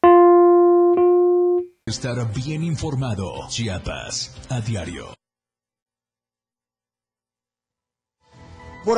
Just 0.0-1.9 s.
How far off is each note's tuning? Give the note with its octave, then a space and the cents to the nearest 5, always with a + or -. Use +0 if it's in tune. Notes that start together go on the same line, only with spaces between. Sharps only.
F4 +0
F4 +25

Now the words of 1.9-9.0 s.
estar bien informado. Chiapas, a diario. Por